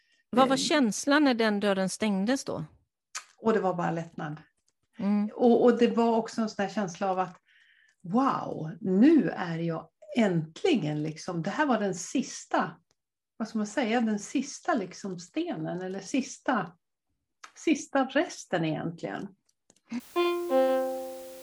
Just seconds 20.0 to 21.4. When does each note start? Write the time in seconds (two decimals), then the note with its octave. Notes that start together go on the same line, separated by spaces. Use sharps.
20.16 F4
20.50 C4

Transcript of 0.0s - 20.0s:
Vad var känslan när den dörren stängdes då? Och det var bara lättnad. Mm. Och, och, det var också en sån känsla av att wow, nu är jag äntligen liksom, det här var den sista, vad ska man säga, den sista liksom stenen eller sista, sista resten egentligen